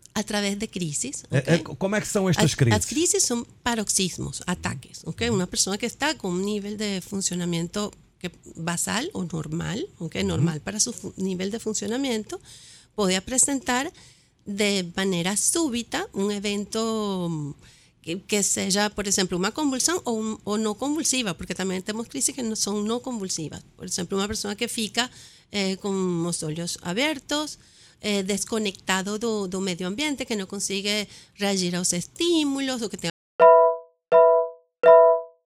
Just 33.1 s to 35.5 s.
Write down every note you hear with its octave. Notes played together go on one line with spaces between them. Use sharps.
B4 E5 B5
B4 E5 B5
B4 E5 B5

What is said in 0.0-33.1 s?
A través de crisis, Ah, ¿ok? ah, como é que são estas As, crises? as crises son paroxismos, ataques, ¿ok? Una persona que está con un nivel de funcionamiento que, basal o normal, ¿ok? Normal para su fu- nivel de funcionamiento, puede presentar de manera súbita un evento mm, que, sea, por ejemplo, una convulsión o, o no convulsiva, porque también tenemos crisis que no son no convulsivas. Por ejemplo, una persona que fica eh, con los olhos abiertos, eh, desconectado do, do medio ambiente, que não consegue reagir aos estímulos ou que tem